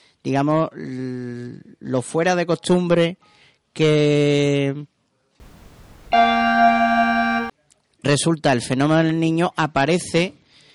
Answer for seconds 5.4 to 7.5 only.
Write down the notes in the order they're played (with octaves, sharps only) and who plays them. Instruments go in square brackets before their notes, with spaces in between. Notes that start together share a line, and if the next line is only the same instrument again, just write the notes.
[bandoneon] A#3 G5 [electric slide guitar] F5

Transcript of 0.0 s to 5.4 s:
digamos, lo fuera de costumbre que